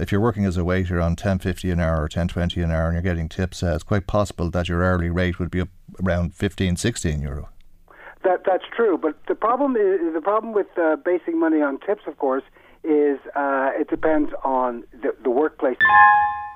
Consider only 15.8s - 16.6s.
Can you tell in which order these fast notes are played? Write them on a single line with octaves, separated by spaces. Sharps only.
A6 C6 G#5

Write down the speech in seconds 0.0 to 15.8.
if you're working as a waiter on 10.50 an hour or 10.20 an hour and you're getting tips, uh, it's quite possible that your hourly rate would be up around 15, 16 euro. That that's true, but the problem is the problem with uh, basing money on tips, of course, is uh, it depends on the, the workplace